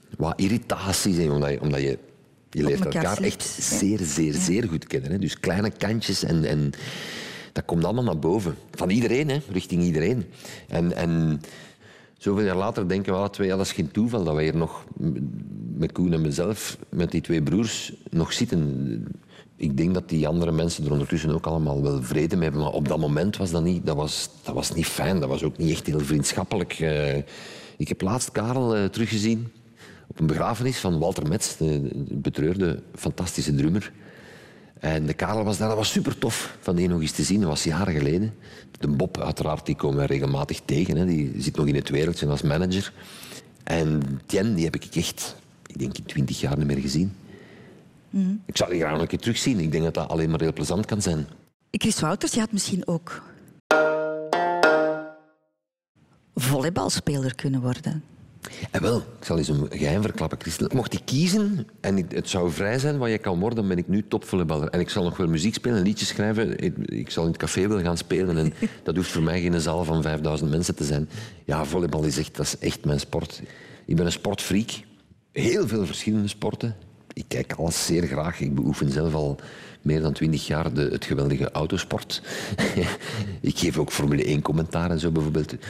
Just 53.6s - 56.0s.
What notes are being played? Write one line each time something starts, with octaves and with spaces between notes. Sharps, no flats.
D#3
F3
D#3